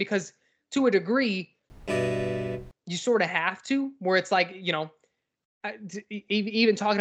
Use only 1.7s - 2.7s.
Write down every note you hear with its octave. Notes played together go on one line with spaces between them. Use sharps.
G2 B2 E4 D5 D#5